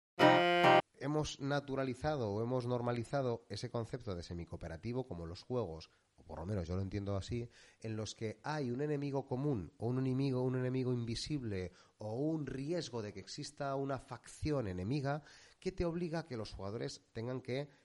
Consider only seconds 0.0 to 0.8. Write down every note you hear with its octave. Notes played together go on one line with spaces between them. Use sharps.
C3 F3 G3 C4 D#4 G4
C3 G3 C4 D#4 G4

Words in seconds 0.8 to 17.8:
hemos naturalizado o hemos normalizado ese concepto de semicooperativo como los juegos o por lo menos yo lo entiendo así, en los que hay un enemigo común o un enemigo, un enemigo invisible o un riesgo de que exista una facción enemiga que te obliga a que los jugadores tengan que